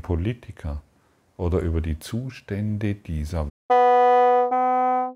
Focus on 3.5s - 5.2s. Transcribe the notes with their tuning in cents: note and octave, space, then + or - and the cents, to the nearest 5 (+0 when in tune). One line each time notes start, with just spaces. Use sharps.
B3 +0
B3 +40